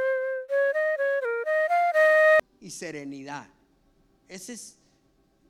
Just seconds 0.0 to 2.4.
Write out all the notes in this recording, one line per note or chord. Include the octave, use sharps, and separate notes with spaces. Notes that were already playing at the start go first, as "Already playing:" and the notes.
Already playing: C5
C#5
D#5
C#5
C5
A#4
D#5
F5
D#5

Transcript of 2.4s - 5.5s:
y serenidad. Ese es,